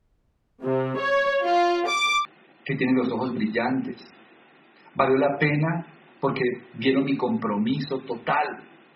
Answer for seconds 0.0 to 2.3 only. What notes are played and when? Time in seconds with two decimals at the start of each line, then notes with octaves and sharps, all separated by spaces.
0.63 C3
0.97 C#5
1.43 F4
1.87 D6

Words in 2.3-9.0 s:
que tienen los ojos brillantes. Valió la pena porque vieron mi compromiso total